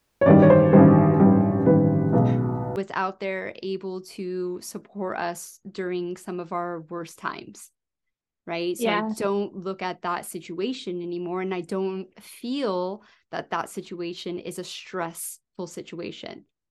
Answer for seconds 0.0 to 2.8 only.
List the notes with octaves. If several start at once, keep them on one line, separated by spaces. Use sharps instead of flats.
C#5
A1 G2 D#3 G3 D5
C#5
C5
A1 G2 D#3 G3 C5
A1 G2 D#3 G3
A1 G2 D#3 G3 B4
B1 B2 G#3